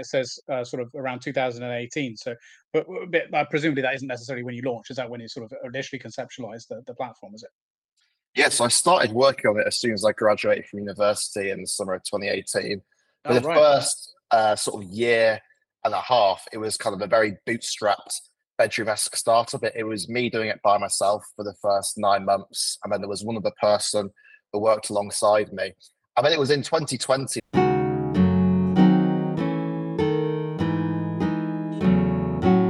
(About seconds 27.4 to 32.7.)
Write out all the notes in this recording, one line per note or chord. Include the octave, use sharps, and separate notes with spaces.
D#2 C#3 G#3 D#4 F#4
F#2 C#3 F#3 A3
D#3 F#3 C4 D#4 G#4
E3 A3 C#4
D#3 A3 D#4 A4
G#2 E3 A3 D#4
E3 G#3 D#4 G#4
E2 C#3 F#3 A3
A2 F#3 C#4 F#4